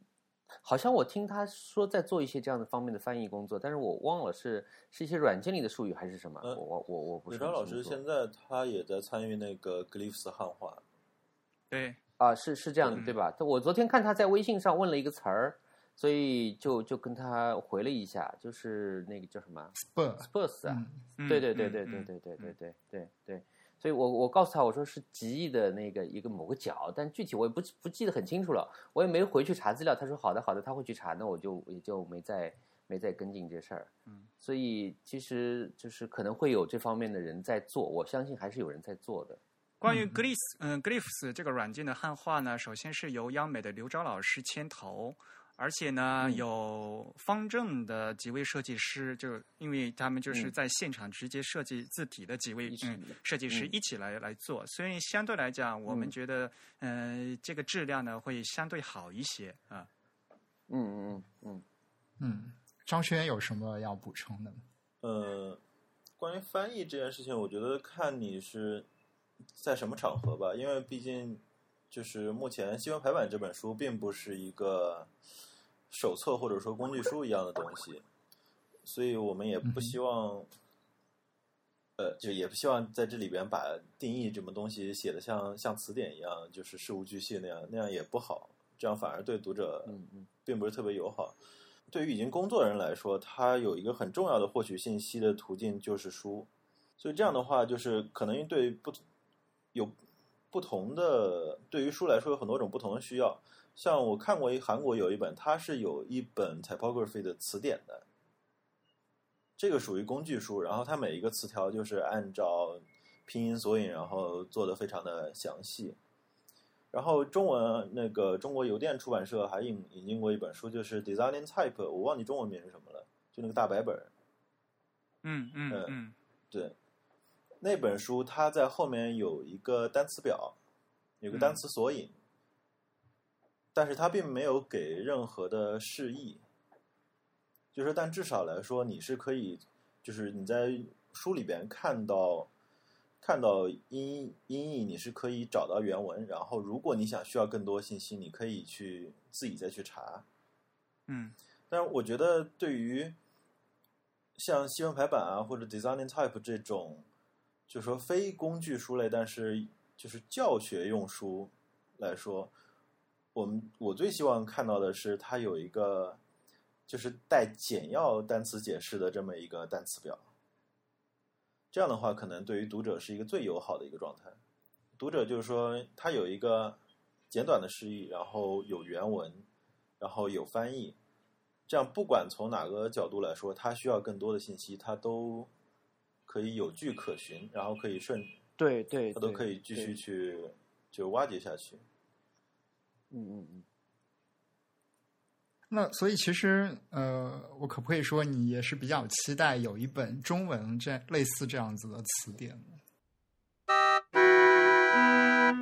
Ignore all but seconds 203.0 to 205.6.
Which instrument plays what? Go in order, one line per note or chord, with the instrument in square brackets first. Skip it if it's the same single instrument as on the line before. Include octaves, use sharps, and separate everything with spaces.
[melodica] G4 D#5 E6
[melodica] E4 B4 G5 [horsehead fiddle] F#4
[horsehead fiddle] B3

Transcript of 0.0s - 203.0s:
好像我听他说在做一些这样的方面的翻译工作，但是我忘了是是一些软件里的术语还是什么，呃我我我我不是李超老师现在他也在参与那个 Glyphs 汉化，对，啊，是是这样的嗯。对吧？我昨天看他在微信上问了一个词儿，所以就就跟他回了一下，就是那个叫什么 Spur，Spurs 啊，对对对对对对对对对对对，所以我我告诉他我说是极易的那个一个某个角，但具体我也不不记得很清楚了，我也没回去查资料。他说好的好的，他会去查，那我就也就没再没再跟进这事儿。嗯，所以其实就是可能会有这方面的人在做，我相信还是有人在做的。关于 Glyphs，嗯，Glyphs 这个软件的汉化呢，首先是由央美的刘钊老师牵头，而且呢，嗯。有方正的几位设计师，就因为他们就是嗯。在现场直接设计字体的几位嗯设计师嗯。一起来、来做，所以相对来讲，我们嗯。觉得，呃，这个质量呢会相对好一些啊。嗯嗯嗯嗯，嗯，张轩有什么要补充的吗？呃，关于翻译这件事情，我觉得看你是在什么场合吧，因为毕竟就是目前新闻排版这本书并不是一个手册或者说工具书一样的东西，所以我们也不希望，呃，就也不希望在这里边把定义这么东西写的像像词典一样，就是事无巨细那样，那样也不好，这样反而对读者嗯嗯。并不是特别友好。对于已经工作的人来说，他有一个很重要的获取信息的途径就是书，所以这样的话，就是可能对不有不同的对于书来说有很多种不同的需要。像我看过一韩国有一本，它是有一本 typography 的词典的，这个属于工具书，然后它每一个词条就是按照拼音索引，然后做的非常的详细。然后中文那个中国邮电出版社还引引进过一本书，就是 Designing Type，我忘记中文名是什么了，就那个大白本 嗯嗯嗯对，那本书它在后面有一个单词表，有个单词索引，但是它并没有给任何的释义。就是，但至少来说，你是可以，就是你在书里边看到看到音音译，你是可以找到原文。然后，如果你想需要更多信息，你可以去自己再去查。嗯但是我觉得对于 像新闻排版啊或者 Designing Type 这种，就说非工具书类，但是就是教学用书来说，我们我最希望看到的是它有一个就是带简要单词解释的这么一个单词表。这样的话，可能对于读者是一个最友好的一个状态。读者就是说，他有一个简短的释义，然后有原文，然后有翻译，这样不管从哪个角度来说，他需要更多的信息，他都可以有据可循，然后可以顺，对对，他都可以继续去就挖掘下去。嗯嗯嗯。那所以其实呃，我可不可以说你也是比较期待有一本中文这类似这样子的词典？